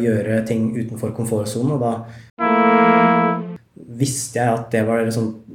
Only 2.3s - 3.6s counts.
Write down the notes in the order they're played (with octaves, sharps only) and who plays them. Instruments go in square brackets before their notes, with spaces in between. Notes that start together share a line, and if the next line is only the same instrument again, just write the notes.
[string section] F3 A3 [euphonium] A#3 [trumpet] E4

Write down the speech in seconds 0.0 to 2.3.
gjøre ting utenfor komfortsonen. Og da